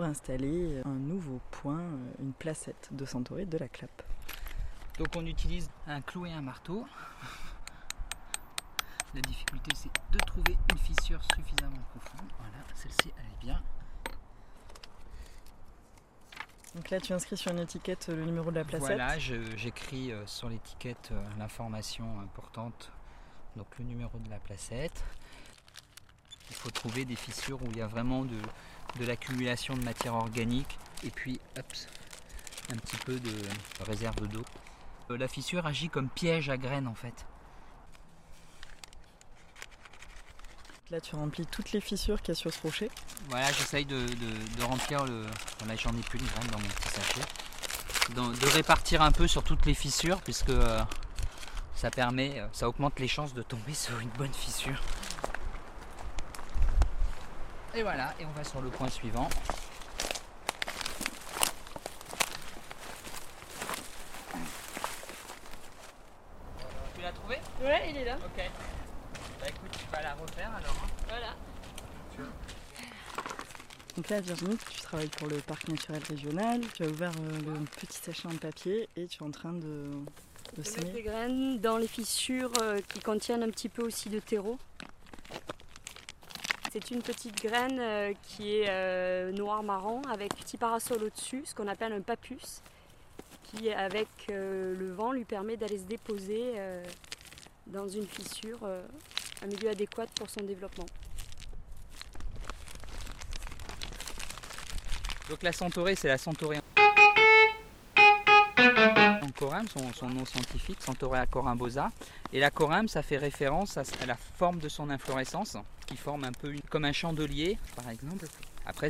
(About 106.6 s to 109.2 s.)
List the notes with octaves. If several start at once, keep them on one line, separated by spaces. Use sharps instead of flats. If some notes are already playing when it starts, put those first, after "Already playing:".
G#4
G#4
A4
G#4
G#4
B3
A3
G#3